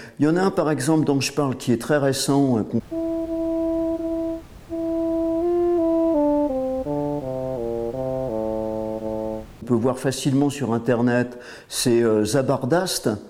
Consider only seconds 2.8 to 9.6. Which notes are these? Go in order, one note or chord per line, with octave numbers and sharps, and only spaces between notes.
E4
E4
E4
E4
F4
E4
D4
C4
D3
C3
A#2
C3
A2
A2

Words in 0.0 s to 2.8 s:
Il y en a un, par exemple, dont je parle, qui est très récent, qu'on